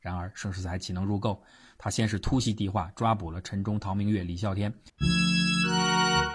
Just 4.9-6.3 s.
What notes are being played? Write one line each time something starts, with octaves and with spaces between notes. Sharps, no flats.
D2 F3 E6 G#6
F#4 A#4 F#6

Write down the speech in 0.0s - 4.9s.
然而，盛世才岂能入垢？他先是突袭地化，抓捕了陈忠、陶明月、李啸天，